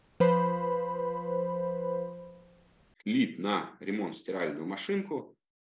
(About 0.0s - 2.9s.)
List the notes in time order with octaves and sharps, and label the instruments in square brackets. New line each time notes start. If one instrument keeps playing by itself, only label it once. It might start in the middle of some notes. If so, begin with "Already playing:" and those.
[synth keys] F3 B4 C5 B5